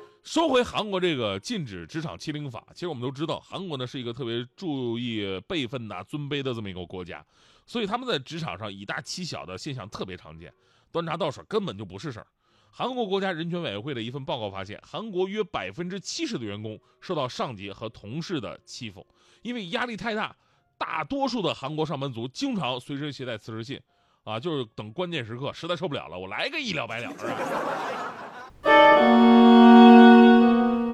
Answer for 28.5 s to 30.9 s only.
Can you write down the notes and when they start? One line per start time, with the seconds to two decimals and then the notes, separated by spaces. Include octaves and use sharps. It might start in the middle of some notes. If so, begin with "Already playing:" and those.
28.65 D#4 A4 D5
28.96 A#3 F#4
30.41 B3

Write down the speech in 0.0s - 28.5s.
说回韩国这个禁止职场欺凌法，其实我们都知道，韩国呢是一个特别注意辈分呐、尊卑的这么一个国家，所以他们在职场上以大欺小的现象特别常见，端茶倒水根本就不是事儿。韩国国家人权委员会的一份报告发现，韩国约百分之七十的员工受到上级和同事的欺负，因为压力太大，大多数的韩国上班族经常随身携带辞职信，啊，就是等关键时刻实在受不了了，我来个一了百了，是吧？